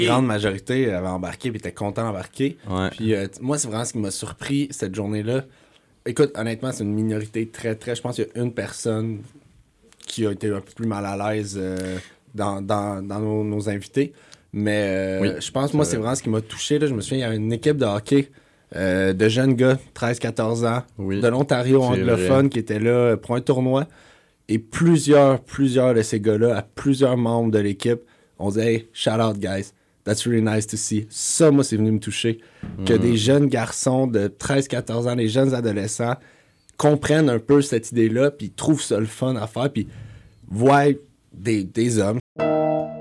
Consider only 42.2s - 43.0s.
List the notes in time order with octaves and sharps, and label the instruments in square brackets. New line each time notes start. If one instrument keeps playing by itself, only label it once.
[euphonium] D#3 [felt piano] A#3 E5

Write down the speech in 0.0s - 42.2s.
très grande majorité avait embarqué et était content d'embarquer. Ouais. Puis euh, moi, c'est vraiment ce qui m'a surpris cette journée-là. Écoute, honnêtement, c'est une minorité très, très. Je pense qu'il y a une personne qui a été un peu plus mal à l'aise euh, dans, dans, dans nos, nos invités. Mais euh, Oui, je pense, moi, c'est c'est vrai. vraiment ce qui m'a touché. Là. Je me souviens, il y a une équipe de hockey euh, de jeunes gars, 13-14 ans, Oui. de l'Ontario anglophone, qui étaient là pour un tournoi. Et plusieurs, plusieurs de ces gars-là, à plusieurs membres de l'équipe, on dit Hey, shout out, guys. That's really nice to see. Ça, moi, c'est venu me toucher. Que des jeunes garçons de 13-14 ans, des jeunes adolescents, comprennent un peu cette idée-là, puis trouvent ça le fun à faire, puis voient des, des hommes.